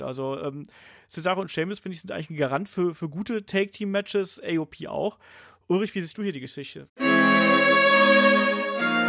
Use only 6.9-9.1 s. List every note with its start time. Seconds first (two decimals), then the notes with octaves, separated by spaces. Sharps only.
7.00 E3 G#3 C4 E4 C#5
7.88 G#3 B3 D#4
8.77 F3 A#3 D#4 F5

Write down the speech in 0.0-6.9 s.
Also ähm, Cesaro und Sheamus, finde ich, sind eigentlich ein Garant für, für gute Take-Team-Matches, AOP auch. Ulrich, wie siehst du hier die Geschichte?